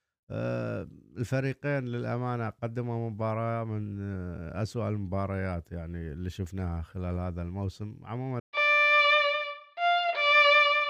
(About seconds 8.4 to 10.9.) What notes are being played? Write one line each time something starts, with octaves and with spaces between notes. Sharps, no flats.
D5
F5
D5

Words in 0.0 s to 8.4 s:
آه الفريقين للأمانة قدموا مباراة من آه أسوأ المباريات يعني اللي شفناها خلال هذا الموسم. عموما